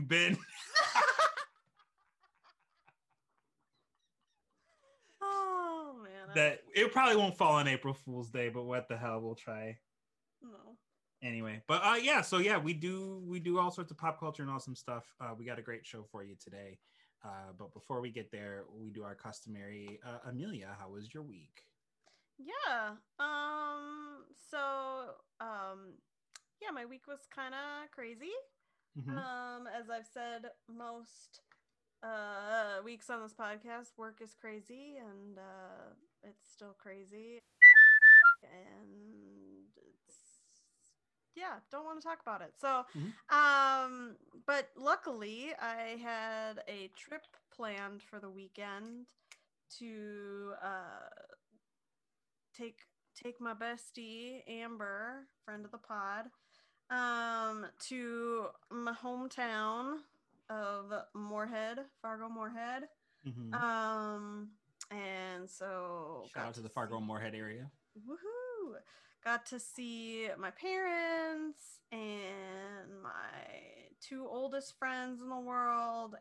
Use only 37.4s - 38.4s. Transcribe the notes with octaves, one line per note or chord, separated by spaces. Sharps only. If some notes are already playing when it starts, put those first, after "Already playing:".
B6
A6
A6
F6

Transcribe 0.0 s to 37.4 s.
been? oh man. That it probably won't fall on April Fool's Day, but what the hell? We'll try. Anyway but uh yeah so yeah we do we do all sorts of pop culture and awesome stuff. Uh we got a great show for you today. Uh but before we get there we do our customary uh, amelia how was your week? Yeah um so um yeah my week was kind of crazy. Mm-hmm. um as i've said most uh weeks on this podcast work is crazy and uh it's still crazy